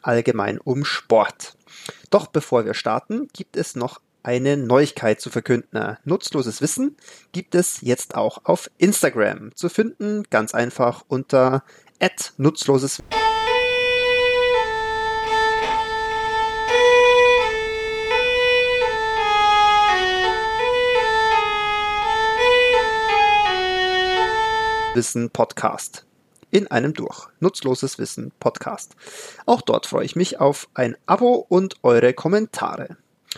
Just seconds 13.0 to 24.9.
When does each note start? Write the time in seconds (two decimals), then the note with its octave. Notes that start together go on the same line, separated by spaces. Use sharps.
13.11 A4
13.46 B4
14.54 A4
15.25 A4
15.60 A4
16.67 B4
17.39 A4
18.10 B4
18.81 A4
19.17 G#4
19.88 F#4
20.24 A4
20.59 B4
20.95 A4
21.31 G#4
22.02 A4
22.39 B4
22.73 A4
23.09 G#4
23.45 F#4
24.16 A4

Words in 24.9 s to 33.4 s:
Wissen Podcast. In einem durch. Nutzloses Wissen Podcast. Auch dort freue ich mich auf ein Abo und eure Kommentare.